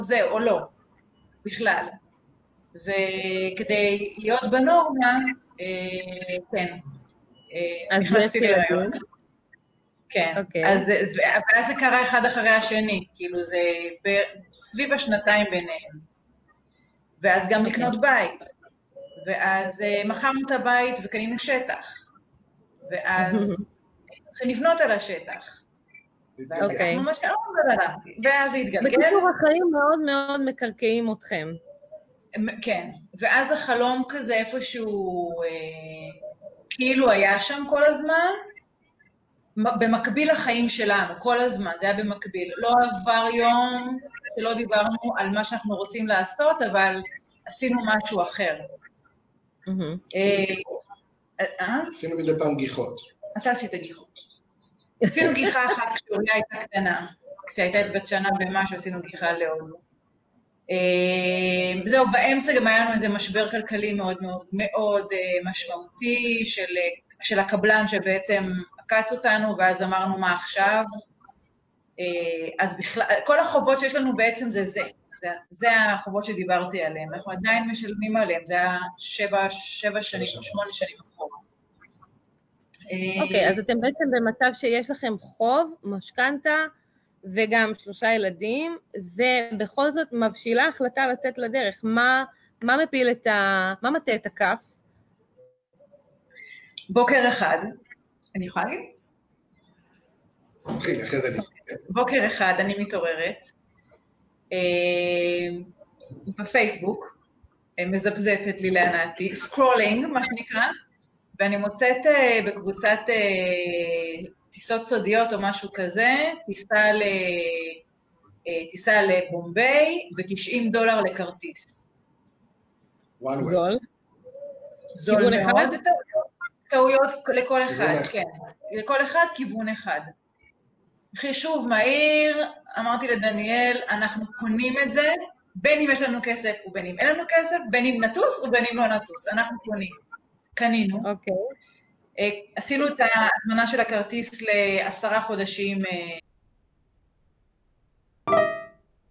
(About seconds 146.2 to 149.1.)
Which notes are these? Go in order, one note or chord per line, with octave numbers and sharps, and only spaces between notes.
D#5 E5 D6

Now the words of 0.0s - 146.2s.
זה או לא, בכלל. וכדי להיות בנורמה, אה, כן, אה, נכנסתי להיריון. כן, okay. אוקיי. אז, ואז זה קרה אחד אחרי השני, כאילו זה סביב השנתיים ביניהם. ואז גם okay. אוקיי. לקנות בית, ואז uh, מכרנו את הבית וקנינו שטח, ואז צריכים לבנות על השטח. אוקיי. ואז זה התגלגל. בקיצור, החיים מאוד מאוד מקרקעים אתכם. כן, ואז החלום כזה איפשהו אה, כאילו היה שם כל הזמן, במקביל לחיים שלנו, כל הזמן, זה היה במקביל. לא עבר יום שלא דיברנו על מה שאנחנו רוצים לעשות, אבל עשינו משהו אחר. אה, אה? עשינו מדי פעם גיחות. אתה עשית גיחות. עשינו גיחה אחת כשאוריה הייתה קטנה, כשהייתה בת שנה ומשהו עשינו גיחה להודו. אה, זהו, באמצע גם היה לנו איזה משבר כלכלי מאוד מאוד מאוד משמעותי של, של הקבלן שבעצם עקץ אותנו, ואז אמרנו מה עכשיו. אז בכלל, כל החובות שיש לנו בעצם זה זה. זה, זה החובות שדיברתי עליהן, אנחנו עדיין משלמים עליהן, זה היה שבע, שבע שנים, שמונה שנים אחורה. אוקיי, okay, אז אתם בעצם במצב שיש לכם חוב, משכנתה וגם שלושה ילדים, ובכל זאת מבשילה החלטה לצאת לדרך. מה, מה מפיל את ה... מה מטה את הכף? בוקר אחד, אני יכולה להגיד? אוקיי, אחרי זה אני בוקר אחד אני מתעוררת, אה, בפייסבוק, אה, מזפזפת לי להנאתי, scrolling, מה שנקרא, ואני מוצאת אה, בקבוצת טיסות סודיות או משהו כזה, טיסה, ל... טיסה לבומביי ב-90 דולר לכרטיס. זול. זול מאוד. טעויות לכל אחד, כן. לכל אחד כיוון אחד. חישוב מהיר, אמרתי לדניאל, אנחנו קונים את זה, בין אם יש לנו כסף ובין אם אין לנו כסף, בין אם נטוס ובין אם לא נטוס, אנחנו קונים. קנינו. אוקיי. אה, עשינו את ההזמנה של הכרטיס לעשרה חודשים אה,